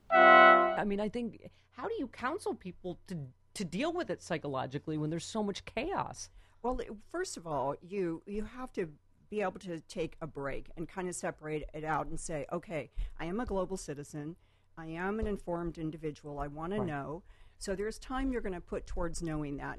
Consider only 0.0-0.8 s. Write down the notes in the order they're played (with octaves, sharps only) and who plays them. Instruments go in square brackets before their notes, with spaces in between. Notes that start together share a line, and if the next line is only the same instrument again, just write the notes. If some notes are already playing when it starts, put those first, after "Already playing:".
[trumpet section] G3 C4 F4 E5 F#5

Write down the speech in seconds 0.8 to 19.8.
I mean, I think how do you counsel people to to deal with it psychologically when there's so much chaos? Well, first of all, you you have to be able to take a break and kind of separate it out and say, okay, I am a global citizen. I am an informed individual. I want to know. So there's time you're going to put towards knowing that.